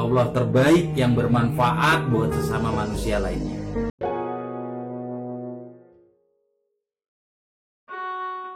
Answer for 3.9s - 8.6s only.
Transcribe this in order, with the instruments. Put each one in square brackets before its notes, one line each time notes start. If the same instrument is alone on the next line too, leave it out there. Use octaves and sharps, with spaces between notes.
[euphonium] B2 [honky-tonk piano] F3 F#5 G#5 [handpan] G#4 A#4 C#5
[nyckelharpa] F#4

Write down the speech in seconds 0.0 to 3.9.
Allah terbaik yang bermanfaat buat sesama manusia lainnya.